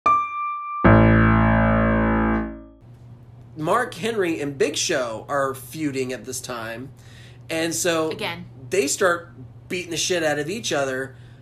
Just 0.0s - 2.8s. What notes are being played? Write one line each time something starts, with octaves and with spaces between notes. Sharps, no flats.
D6
A1